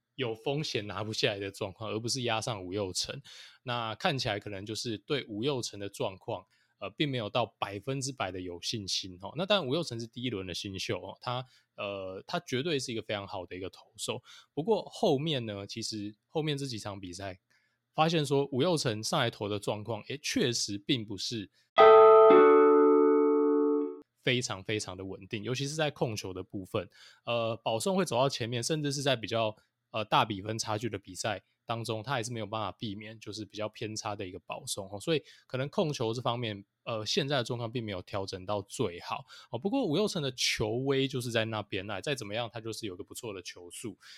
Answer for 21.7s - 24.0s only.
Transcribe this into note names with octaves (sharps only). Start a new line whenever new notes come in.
A4 E5 G5 D#6
D4 F#4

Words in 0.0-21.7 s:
有风险拿不下来的状况，而不是压上吴又成。那看起来可能就是对吴又成的状况。呃，并没有到百分之百的有信心哦。那当然，吴又成是第一轮的新秀哦，他呃，他绝对是一个非常好的一个投手。不过后面呢，其实后面这几场比赛，发现说吴又成上来投的状况，诶，确实并不是